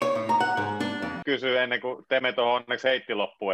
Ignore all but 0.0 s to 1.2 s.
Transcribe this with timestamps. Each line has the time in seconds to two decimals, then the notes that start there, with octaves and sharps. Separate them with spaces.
0.02 C#5
0.15 A2
0.29 A#5
0.40 F#5
0.57 G#2
0.80 D4
1.02 F2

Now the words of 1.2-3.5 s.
kysyä ennen kuin Temeto onneksi heitti loppuun,